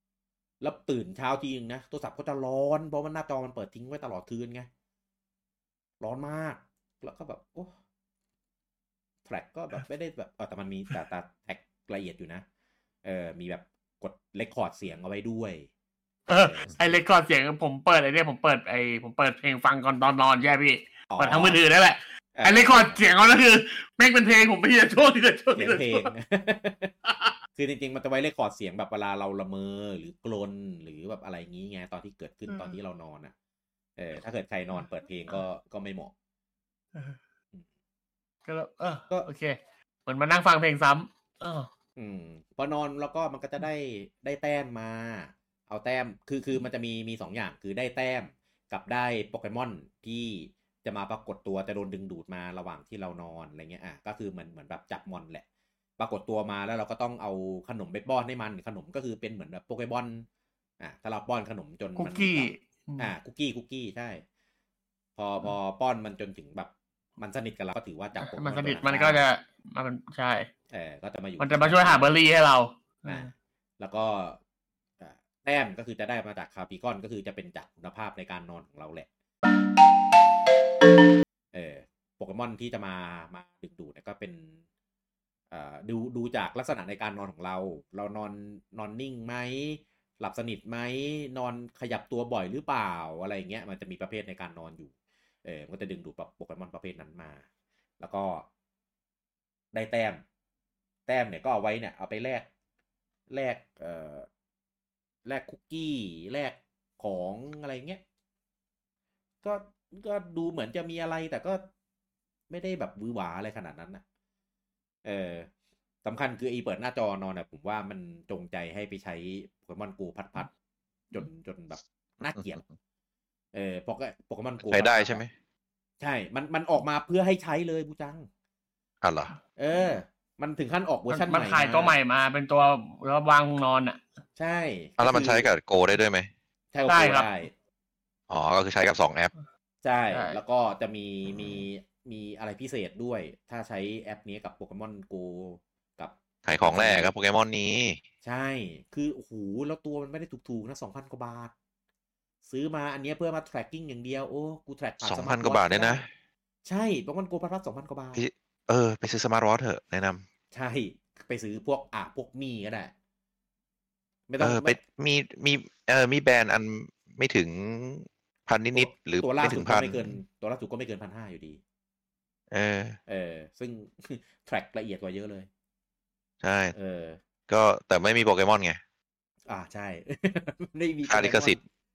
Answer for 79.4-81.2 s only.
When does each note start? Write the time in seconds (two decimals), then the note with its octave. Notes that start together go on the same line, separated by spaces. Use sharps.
79.43 G3 A#3 D4
79.77 G5 A#5
80.12 F5 A5
80.47 C5 E5
80.81 F3 A#3 D4 A4 C5
80.98 D4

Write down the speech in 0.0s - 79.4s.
แล้วตื่นเช้าทีนึงนะโทรศัพท์ก็จะร้อน เพราะว่าหน้าจอมันเปิดทิ้งไว้ตลอดคืนไงร้อนมากแล้วก็แบบ โอ้แทร็กก็แบบไม่ได้แบบเออแต่มันมีแต่แต่แท็กละเอียดอยู่นะเออมีแบบกดเลคคอร์ดเสียงเอาไว้ด้วยเออไอเรคคอร์ดเสียงผมเปิดไอเนี่ยผมเปิดไอผมเปิดเพลงฟังก่อนตอนนอนใช่ไหมพี่เปิดทั้งมือถือนั่นแหละไอเรคคอร์ดเสียงเขานั่นคือแม่งเป็นเพลงผมไม่ใช่ช่วงที่ละช่วงเสียที่งละเพลช่วงงคือจริงๆมันจะไว้เลคคอร์ดเสียงแบบเวลาเราละเมอหรือกลนหรือแบบอะไรอย่างงี้ไงตอนที่เกิดขึ้นอืมตอนที่เรานอนอะเออ ถ้าเกิดใครนอนเปิดเพลงก็ก็ไม่เหมาะก็แล้วเออก็โอเคเหมือนมานั่งฟังเพลงซ้ำเอออืมพอนอนแล้วก็มันก็จะได้ได้แต้มมาเอาแต้มคือคือมันจะมีมีสองอย่างคือได้แต้มกับได้โปเกมอนที่จะมาปรากฏตัวจะโดนดึงดูดมาระหว่างที่เรานอนอะไรเงี้ยอะก็คือเหมือนเหมือนแบบจับมอนแหละปรากฏตัวมาแล้วเราก็ต้องเอาขนมไปป้อนให้มันขนมก็คือเป็นเหมือนแบบโปเกมอนอะถ้าเราป้อนขนมจนคุกมันกี้อ่าคุกกี้คุกกี้ใช่พอพอป้อนมันจนถึงแบบมันสนิทกับเราก็ถือว่าจับโปเกมันสนิทตัวมันก็จะมาเป็นใช่เออก็จะมาอยู่มันจะมาช่วยหาเบอร์รี่ให้เราอ่าแล้วก็อ่าแต้มก็คือจะได้มาจากคาปิกอนก็คือจะเป็นจากคุณภาพในการนอนของเราแหละ